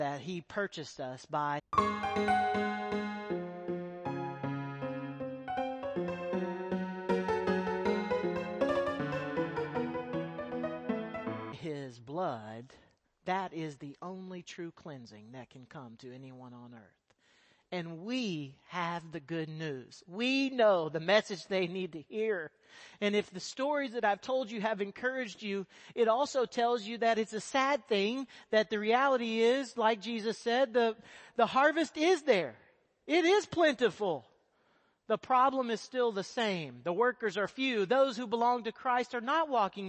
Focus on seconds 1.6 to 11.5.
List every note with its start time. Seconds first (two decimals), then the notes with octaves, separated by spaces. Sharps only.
1.73 D6
1.78 G#3 C#6
2.03 G5
2.16 G#3
2.28 F#5
2.54 G#3
2.92 G#3
3.30 F3
3.68 F3
4.05 C#3 G#5
4.43 C#3
4.82 C4
5.20 C4
5.48 F#5
5.57 C4 G5
5.83 C#5
5.96 F3
6.08 C5
6.33 F#3
6.72 F#3
7.09 F#3 A#4
7.28 A4
7.47 F#3 G#4
7.67 A4
7.85 G#3 A#4
8.11 B4
8.23 F3
8.36 C5
8.61 C#4 C#5
8.69 D5
8.75 C#5
8.86 D5
8.99 D3
9.12 C5
9.37 E3 B4
9.56 A#4
9.75 B3 A#4
9.94 B4
10.13 E3 C#5
10.38 D5
10.52 B3
10.63 D#5
10.89 A3 E5
11.14 E5
11.27 A2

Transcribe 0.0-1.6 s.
that He purchased us by